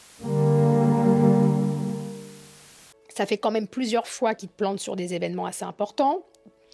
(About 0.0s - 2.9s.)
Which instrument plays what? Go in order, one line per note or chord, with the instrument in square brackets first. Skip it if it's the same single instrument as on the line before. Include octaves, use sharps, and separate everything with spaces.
[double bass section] D3 G3 A#3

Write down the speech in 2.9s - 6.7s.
ça fait quand même plusieurs fois qu'il te plante sur des événements assez importants.